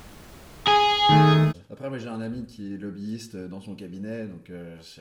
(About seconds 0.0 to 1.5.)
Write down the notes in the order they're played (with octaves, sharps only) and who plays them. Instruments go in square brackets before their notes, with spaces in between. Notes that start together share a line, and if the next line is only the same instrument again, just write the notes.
[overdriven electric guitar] G#4
[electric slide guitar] D#3 A3